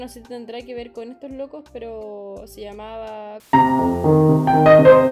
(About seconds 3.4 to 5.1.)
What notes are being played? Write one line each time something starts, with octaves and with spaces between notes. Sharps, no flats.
C3 A#5
F2
D#3
C3
G5
D#3
D#5
C3
C5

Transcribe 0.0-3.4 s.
no sé si tendrá que ver con estos locos, pero se llamaba